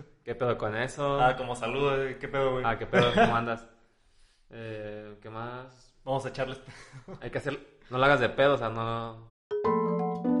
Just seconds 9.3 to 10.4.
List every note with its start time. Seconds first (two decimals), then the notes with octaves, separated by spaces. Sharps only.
9.51 G#4
9.64 F3 A3 A#3 A4 B5 C6
9.86 F3 D5
9.99 F#5
10.24 B3 D4